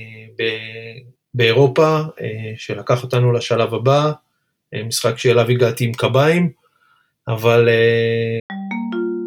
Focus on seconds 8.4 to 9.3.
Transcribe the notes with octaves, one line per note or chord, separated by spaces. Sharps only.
G3
A#3
F4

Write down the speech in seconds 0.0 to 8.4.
אה, באירופה, שלקח אותנו לשלב הבא, משחק שאליו הגעתי עם קביים, אבל